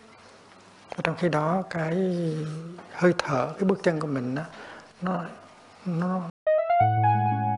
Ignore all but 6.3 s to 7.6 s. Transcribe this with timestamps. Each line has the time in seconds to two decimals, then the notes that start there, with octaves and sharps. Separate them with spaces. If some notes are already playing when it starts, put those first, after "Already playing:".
6.47 D#5
6.58 E5
6.70 F5
6.80 A2 F#5
6.97 A2
7.03 G#5
7.14 G#3
7.26 G#5
7.32 C#4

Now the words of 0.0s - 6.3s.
Và trong khi đó cái hơi thở cái bước chân của mình đó, nó nó